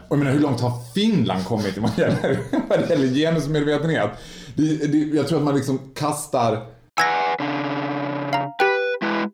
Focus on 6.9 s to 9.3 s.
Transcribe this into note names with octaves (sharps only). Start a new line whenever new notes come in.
B4 F#5 G#5 E6 G#6 A#6
C#3 D4
F5 A#5
G4 B4 G5
G#3 E4 B4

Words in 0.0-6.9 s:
Och jag menar, hur långt har Finland kommit vad gäller, vad gäller genusmedvetenhet? Det, det, jag tror att man liksom kastar